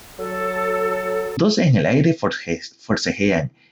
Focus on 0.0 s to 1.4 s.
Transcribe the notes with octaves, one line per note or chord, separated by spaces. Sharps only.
F#3 A4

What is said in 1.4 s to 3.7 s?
dos en el aire forcejean